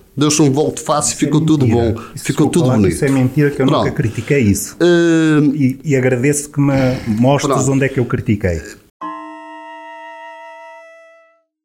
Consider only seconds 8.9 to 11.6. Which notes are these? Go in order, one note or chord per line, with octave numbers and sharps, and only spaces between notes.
D#4 E5 A#5 C6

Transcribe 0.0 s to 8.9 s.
deu-se um volto fácil e ficou é tudo bom. Isso ficou tudo falar, bonito. Isso é mentira que eu Pronto. nunca critiquei isso. Uh, e, e, agradeço que me mostres Pronto. onde é que eu critiquei.